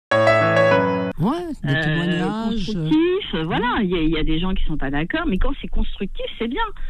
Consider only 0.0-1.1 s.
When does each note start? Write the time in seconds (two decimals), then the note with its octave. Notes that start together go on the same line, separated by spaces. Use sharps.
0.11 A2 C#5
0.27 E5
0.41 E3
0.56 C#5
0.71 F#2 B4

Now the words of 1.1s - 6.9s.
Ouais, des euh, constructifs. Voilà, il y, a des gens qui sont pas d'accord, mais quand c'est constructif, c'est bien.